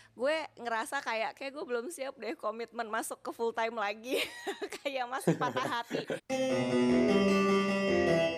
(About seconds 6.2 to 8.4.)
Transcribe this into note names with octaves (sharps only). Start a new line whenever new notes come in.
C4
B2
B2
E2
G3
D4
G3
G3
F2
E3